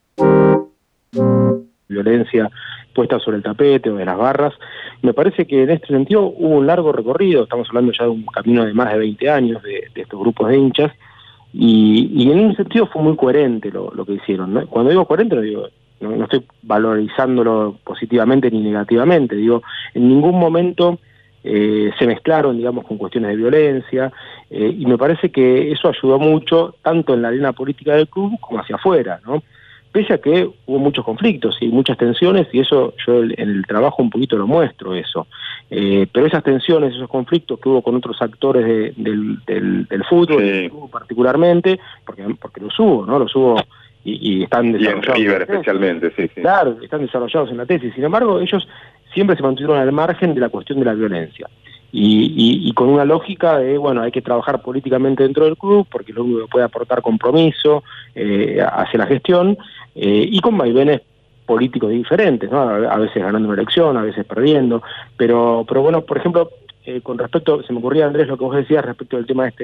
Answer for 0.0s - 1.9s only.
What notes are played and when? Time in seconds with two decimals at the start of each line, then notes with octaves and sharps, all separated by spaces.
0.20 D#3 G3 C4 G4 A#4
1.16 A#2 G3 C4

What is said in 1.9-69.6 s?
violencia puestas sobre el tapete o de las barras. Me parece que en este sentido hubo un largo recorrido, estamos hablando ya de un camino de más de 20 años de, de estos grupos de hinchas, y, en un sentido fue muy coherente lo, que hicieron. Cuando digo coherente, no digo no estoy valorizándolo positivamente ni negativamente, digo, en ningún momento eh, se mezclaron, digamos, con cuestiones de violencia, eh, y me parece que eso ayudó mucho, tanto en la arena política del club como hacia afuera, ¿no? Pese a que hubo muchos conflictos y muchas tensiones, y eso yo en el trabajo un poquito lo muestro eso. Eh, pero esas tensiones, esos conflictos que hubo con otros actores de, del, del, del, fútbol, sí. particularmente, porque, porque los hubo, ¿no? Los hubo y, y están desarrollados. Y en River especialmente, sí, sí. Claro, están desarrollados en la tesis. Sin embargo, ellos siempre se mantuvieron al margen de la cuestión de la violencia. Y, y, con una lógica de, bueno, hay que trabajar políticamente dentro del club, porque lo único puede aportar compromiso eh, hacia la gestión, eh, y con vaivenes políticos diferentes, ¿no? A veces ganando una elección, a veces perdiendo, pero, pero bueno, por ejemplo, eh, con respecto, se me ocurría Andrés lo que vos decías respecto del tema este